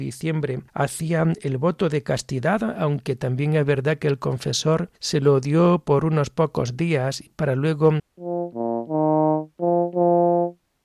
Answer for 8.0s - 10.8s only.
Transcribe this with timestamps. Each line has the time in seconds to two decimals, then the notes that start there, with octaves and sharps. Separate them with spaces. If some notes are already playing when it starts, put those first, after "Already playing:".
8.20 F3
8.55 A#2
8.90 D#3
9.61 F3
9.95 F3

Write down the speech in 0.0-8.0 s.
diciembre hacía el voto de castidad, aunque también es verdad que el confesor se lo dio por unos pocos días para luego